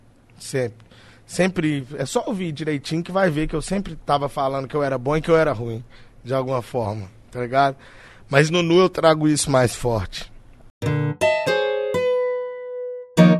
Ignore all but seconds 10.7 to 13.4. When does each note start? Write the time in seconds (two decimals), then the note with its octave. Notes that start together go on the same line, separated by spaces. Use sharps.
10.82 A#2 D3
11.21 D#5 E5 A5
11.46 G#4 C5 C#5
11.94 B4
13.17 D#3 F3 A#3 D#4 A#4 C#5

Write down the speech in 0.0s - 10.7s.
Sempre. Sempre. É só ouvir direitinho que vai ver que eu sempre tava falando que eu era bom e que eu era ruim. De alguma forma. Tá ligado? Mas no Nu eu trago isso mais forte.